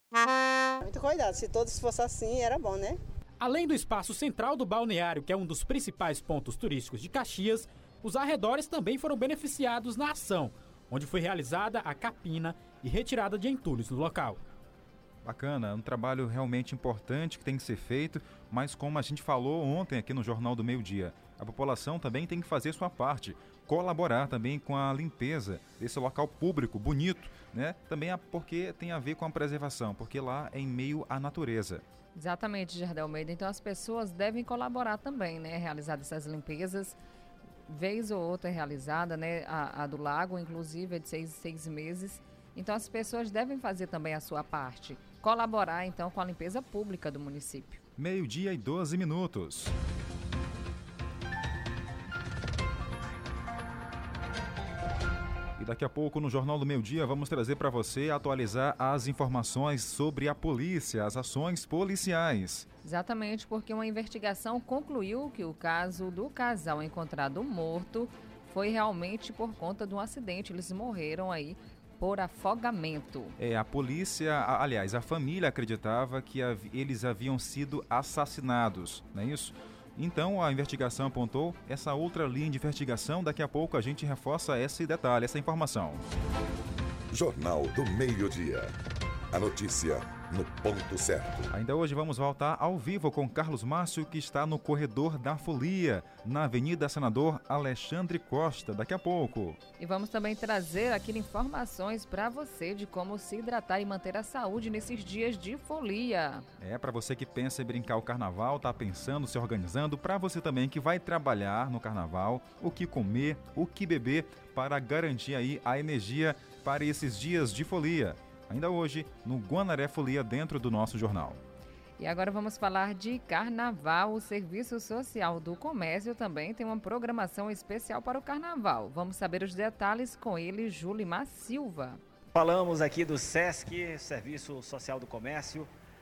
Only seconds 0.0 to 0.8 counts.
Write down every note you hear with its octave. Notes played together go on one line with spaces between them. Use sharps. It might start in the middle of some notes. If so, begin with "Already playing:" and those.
A#3
C4